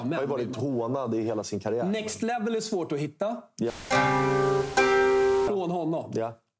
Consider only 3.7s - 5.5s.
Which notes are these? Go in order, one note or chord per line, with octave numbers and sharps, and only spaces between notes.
C#3 G3 C4
C4 G4 A#4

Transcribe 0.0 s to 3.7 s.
Men har ju varit hånad i hela sin karriär. next level är svårt att hitta Ja.